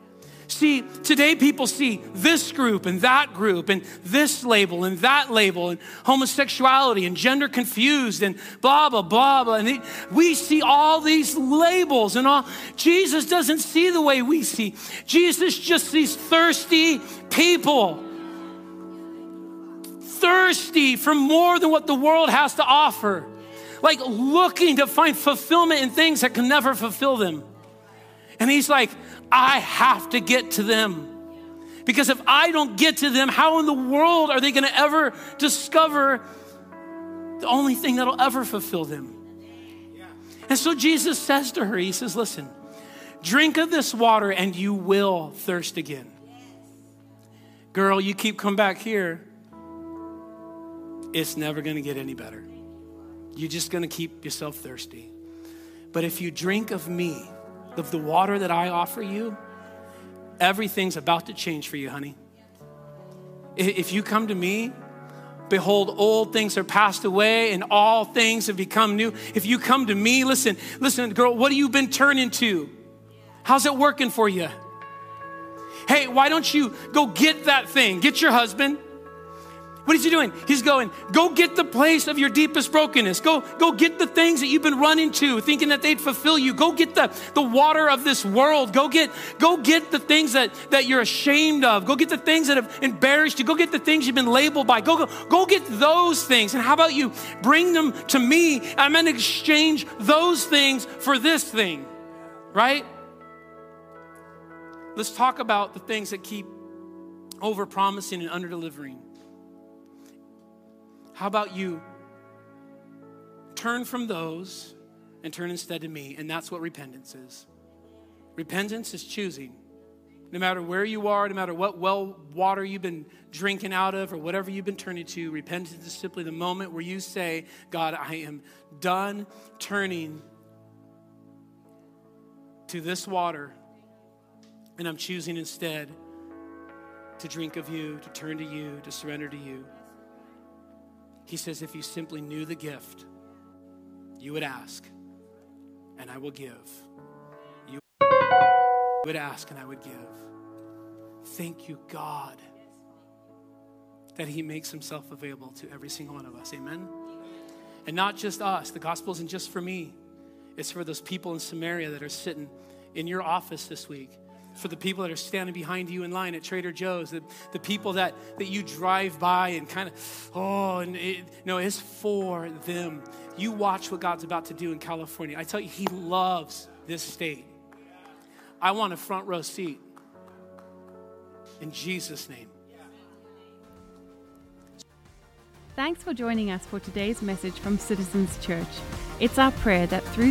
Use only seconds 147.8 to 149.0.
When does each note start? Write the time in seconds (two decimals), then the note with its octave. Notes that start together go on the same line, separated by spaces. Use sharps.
148.01 C#5
148.11 C5
148.21 B4
148.31 F#5
148.41 B4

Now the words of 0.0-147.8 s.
See, today people see this group and that group and this label and that label and homosexuality and gender confused and blah, blah, blah, blah. And we see all these labels and all. Jesus doesn't see the way we see. Jesus just sees thirsty people. Thirsty for more than what the world has to offer. Like looking to find fulfillment in things that can never fulfill them. And he's like, I have to get to them. Because if I don't get to them, how in the world are they going to ever discover the only thing that'll ever fulfill them? And so Jesus says to her, He says, Listen, drink of this water and you will thirst again. Girl, you keep coming back here, it's never going to get any better. You're just going to keep yourself thirsty. But if you drink of me, of the water that I offer you, everything's about to change for you, honey. If you come to me, behold, old things are passed away and all things have become new. If you come to me, listen, listen, girl, what have you been turning to? How's it working for you? Hey, why don't you go get that thing? Get your husband what is he doing? He's going, go get the place of your deepest brokenness. Go, go get the things that you've been running to, thinking that they'd fulfill you. Go get the, the water of this world. Go get, go get the things that, that you're ashamed of. Go get the things that have embarrassed you. Go get the things you've been labeled by. Go, go, go get those things. And how about you bring them to me? I'm going to exchange those things for this thing, right? Let's talk about the things that keep over promising and under delivering. How about you turn from those and turn instead to me? And that's what repentance is. Repentance is choosing. No matter where you are, no matter what well water you've been drinking out of or whatever you've been turning to, repentance is simply the moment where you say, God, I am done turning to this water, and I'm choosing instead to drink of you, to turn to you, to surrender to you. He says, if you simply knew the gift, you would ask, and I will give. You